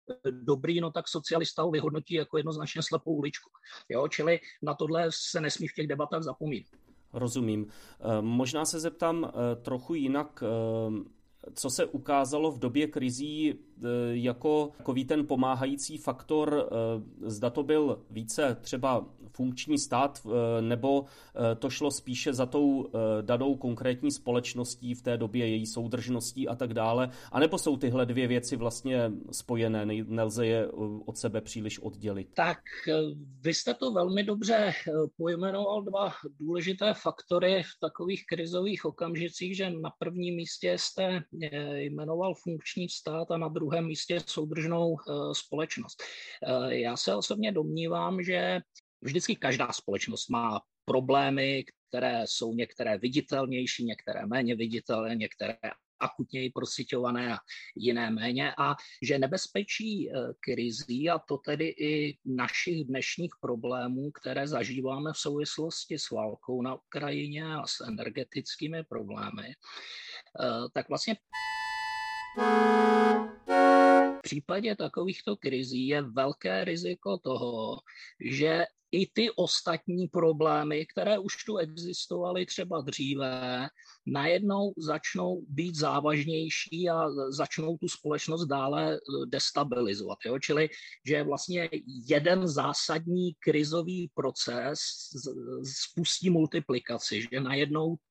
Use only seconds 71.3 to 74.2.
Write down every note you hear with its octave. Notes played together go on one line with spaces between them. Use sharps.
A5 B5
A3 B3 G#4
C#4 F#4 A#4